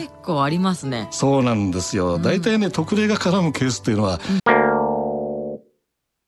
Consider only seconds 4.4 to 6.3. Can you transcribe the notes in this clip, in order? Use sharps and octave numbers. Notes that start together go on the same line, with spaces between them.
D2 A#3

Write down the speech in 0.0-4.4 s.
結構ありますね。そうなんですよ。大、体、ね特例が絡むケースっていうのは、